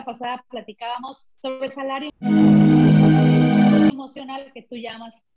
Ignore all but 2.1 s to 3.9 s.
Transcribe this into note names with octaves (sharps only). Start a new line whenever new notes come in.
D#3 G#3 B3 D#4 F#5
G5
F#5
D5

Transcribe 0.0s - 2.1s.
pasada platicábamos sobre el salario